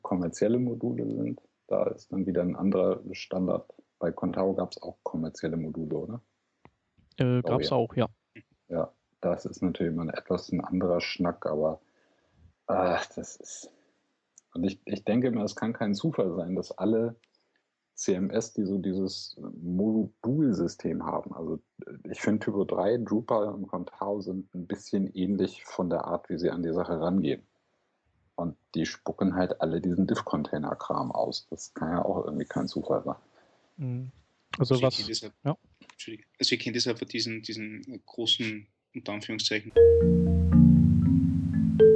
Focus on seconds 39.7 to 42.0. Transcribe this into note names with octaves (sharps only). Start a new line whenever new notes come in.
E2 A#4
D3 F3 A#3 D4
E2
D3 F3 A#3 D4
G2
E3 A3 C4
G2
E3 A3 C4
A4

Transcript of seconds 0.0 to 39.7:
kommerzielle Module sind. Da ist dann wieder ein anderer Standard. Bei Contao gab es auch kommerzielle Module, oder? Äh, gab es oh, auch, ja. Ja, das ist natürlich immer etwas ein anderer Schnack, aber ach, das ist. Und ich, ich denke immer, es kann kein Zufall sein, dass alle CMS, die so dieses Modulsystem haben. Also ich finde Typo 3, Drupal und Contao sind ein bisschen ähnlich von der Art, wie sie an die Sache rangehen. Und die spucken halt alle diesen Diff-Container-Kram aus. Das kann ja auch irgendwie kein Zufall sein. Mhm. Also, also was? Deshalb, ja. Also ihr kennt das einfach diesen, diesen großen, unter Anführungszeichen,